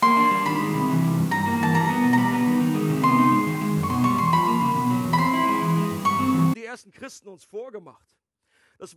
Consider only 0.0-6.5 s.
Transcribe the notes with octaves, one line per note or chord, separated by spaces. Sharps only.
A#3 C6
D4
G3
D#3 B5
G#3
C3
E3
G3
G2
G3 A#5
A#3
E3 A5
G3 A#5
B3
B2
A#5
G3 B5
B3
D#3
D#3
G#3
C3
B3 C6
D#4
G#3
D#3
G#3
F#2
C#6
B2 C6
G3 C#6
E2 C6
F3 B5
A#3
C#3
B2
F#3
E2
B5
C4 C6
E4
G#3
E3
G#3
G2
G3 C#6
C4
E3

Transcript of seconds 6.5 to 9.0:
die ersten Christen uns vorgemacht. Das